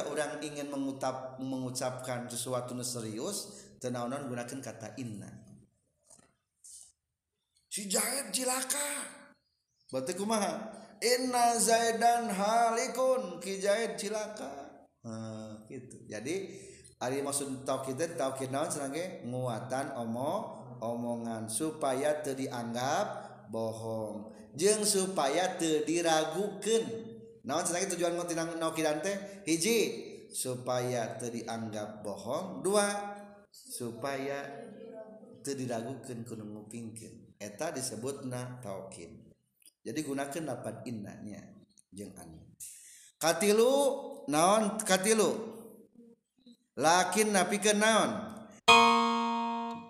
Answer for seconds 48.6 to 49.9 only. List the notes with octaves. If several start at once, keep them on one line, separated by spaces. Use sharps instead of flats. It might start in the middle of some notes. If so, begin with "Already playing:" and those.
A#3 C6 C#6 D#6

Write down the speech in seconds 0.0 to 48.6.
orang ingin mengucap mengucapkan sesuatu serius tenaonan gunakan kata inna. Si jahit cilaka. Berarti kumaha? Inna zaidan halikun. Ki zaid cilaka. Nah, gitu. Jadi Ari maksud tauhid tauhid naon senangnya? Nguatan omong omongan supaya teu dianggap bohong. Jeung supaya teu diragukeun. Naon senangnya tujuan ngutinang naukidan teh? Hiji supaya teu dianggap bohong. Dua supaya teu diragukeun kudu ngupingkeun. Eta disebutna tauhid. Jadi gunakan dapat innanya jeng anu. Katilu naon katilu? Lakin napi ke naon?